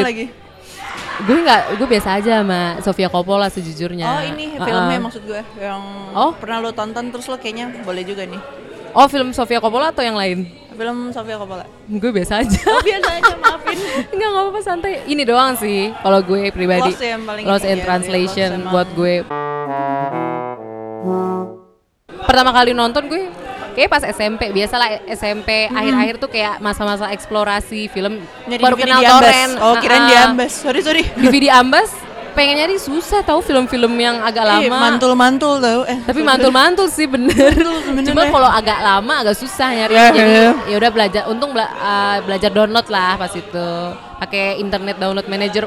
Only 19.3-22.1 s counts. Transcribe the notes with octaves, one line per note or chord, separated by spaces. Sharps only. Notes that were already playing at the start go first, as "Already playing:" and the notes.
Already playing: D3
C#3 C#4
D4
C#4
D3
B2 E3
A2
F#3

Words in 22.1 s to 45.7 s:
Pertama kali nonton gue kayak pas SMP. Biasalah SMP akhir-akhir tuh kayak masa-masa eksplorasi film Nyari baru DVD kenal torrent. Oh kirain Ah, di. Ambas. Sorry sorry. DVD Ambas pengen nyari susah tahu film-film yang agak Eh, lama. mantul-mantul tau. Eh, tapi mantul-mantul sih bener. Cuma kalau agak lama agak susah nyari. Ya, Jadi ya. ya udah belajar. Untung bela- uh, belajar download lah pas itu. Pakai internet download manager.